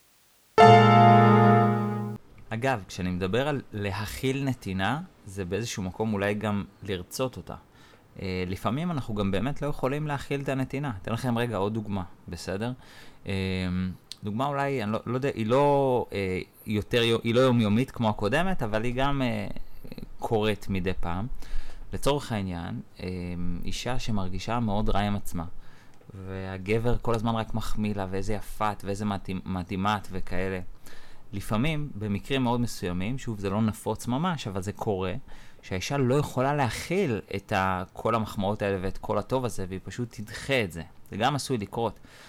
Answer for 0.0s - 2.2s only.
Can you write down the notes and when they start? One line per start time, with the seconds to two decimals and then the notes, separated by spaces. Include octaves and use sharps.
0.58 A#2 G#3 A4 F5 A5